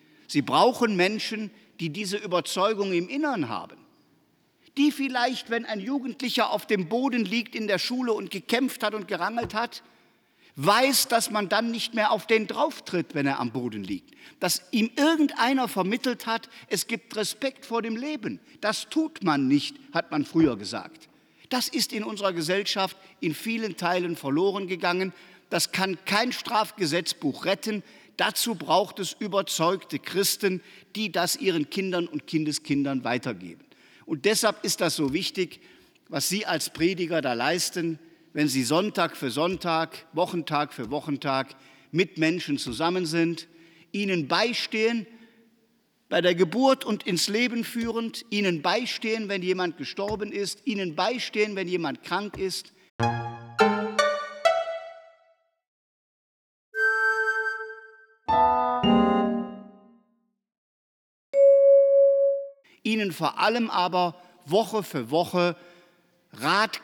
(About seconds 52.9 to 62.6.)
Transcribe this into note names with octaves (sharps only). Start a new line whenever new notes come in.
A#2 G#5
G#3 A4 G5 E6 F6
D5 D6 F#6 A#6 C#7
E5 F#5
A4 G6
B3 E5 A5
G3 G#3 A#3 C4 G#4 F7
C#5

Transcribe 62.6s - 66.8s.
ihnen vor allem aber Woche für Woche Rat